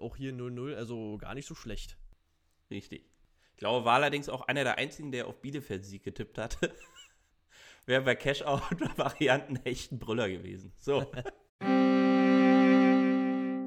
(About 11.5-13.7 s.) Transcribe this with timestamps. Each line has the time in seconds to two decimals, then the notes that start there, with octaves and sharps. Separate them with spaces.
11.62 G3 C4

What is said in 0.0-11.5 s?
Auch hier 0-0, also gar nicht so schlecht. Richtig. Ich glaube, war allerdings auch einer der einzigen, der auf Bielefeld-Sieg getippt hatte. Wäre bei Cash-Out-Varianten echt ein Brüller gewesen. So.